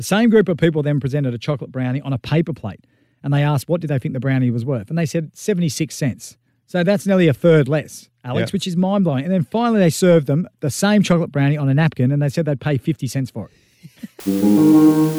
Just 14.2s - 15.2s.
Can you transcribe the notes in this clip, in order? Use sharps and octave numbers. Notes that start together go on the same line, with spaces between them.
G2
G#2
D#3
D#3
D#3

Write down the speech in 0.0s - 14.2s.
The same group of people then presented a chocolate brownie on a paper plate and they asked what did they think the brownie was worth. And they said 76 cents. So that's nearly a third less, Alex, Yep. which is mind blowing. And then finally, they served them the same chocolate brownie on a napkin and they said they'd pay 50 cents for it.